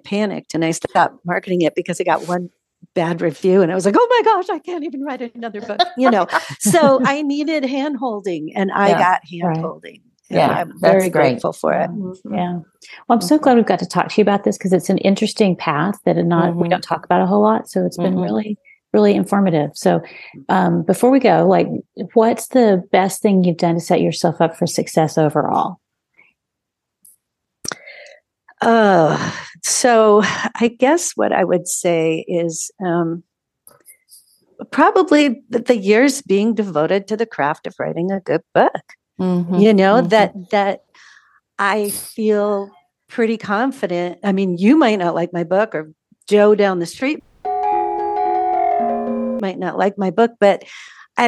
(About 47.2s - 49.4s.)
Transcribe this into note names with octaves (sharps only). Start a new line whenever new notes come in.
G#4 F#5
G#5
F4
G#4 G#5
F#5
F4
F#5
G#4 F5
D#5
A#3
C#5
A#3 C5